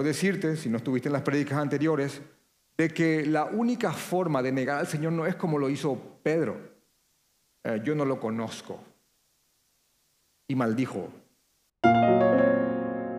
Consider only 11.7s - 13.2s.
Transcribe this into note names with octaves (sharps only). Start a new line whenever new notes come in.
A#2 F5
F5
D#5
F#3
C#5
C4
C#5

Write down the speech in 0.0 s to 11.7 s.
decirte, si no estuviste en las prédicas anteriores, de que la única forma de negar al Señor no es como lo hizo Pedro. Eh, yo no lo conozco. Y maldijo.